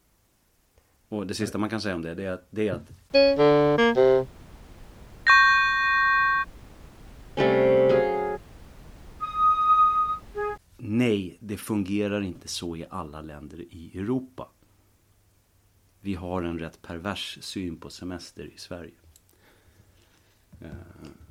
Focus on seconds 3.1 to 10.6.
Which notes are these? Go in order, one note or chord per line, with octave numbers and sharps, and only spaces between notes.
C#4
D3
A#3
C3
C#6 G6 A#6
C3 G3 A3 C#4
F#3 G#4 F5
D#6
G#4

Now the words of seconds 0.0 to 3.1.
Och det sista man kan säga om det, det är, att, det är att